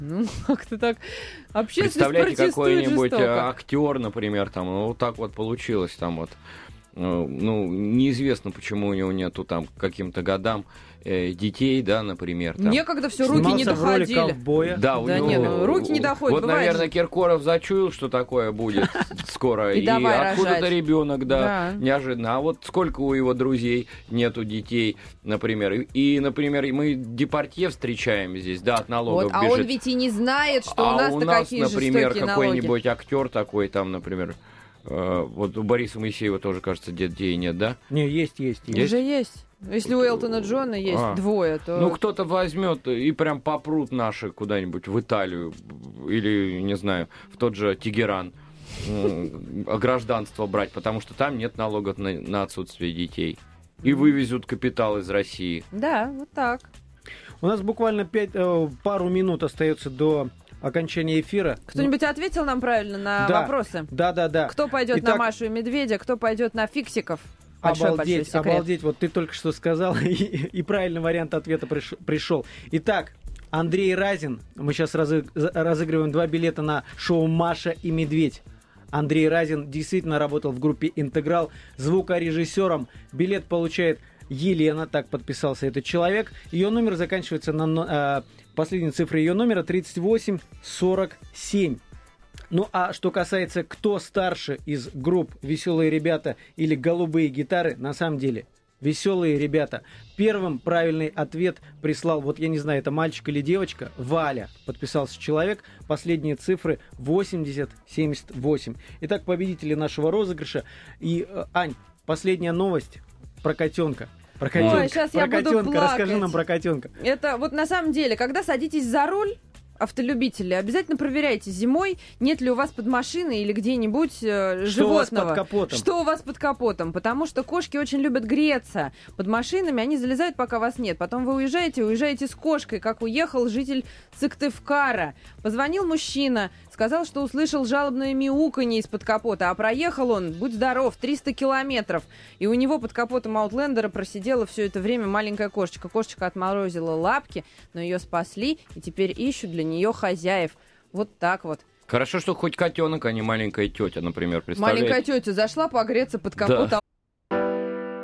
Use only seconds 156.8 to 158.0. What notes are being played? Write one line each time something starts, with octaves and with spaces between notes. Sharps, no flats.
G3 B3 E4 B4 D5